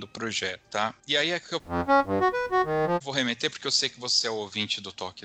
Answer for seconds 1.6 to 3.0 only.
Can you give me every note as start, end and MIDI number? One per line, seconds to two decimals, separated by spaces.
1.67 1.81 41
1.88 2.00 61
2.06 2.19 43
2.21 2.28 66
2.33 2.46 71
2.52 2.62 66
2.65 2.85 51
2.86 2.97 53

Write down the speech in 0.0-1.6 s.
do projeto, tá? E aí é que eu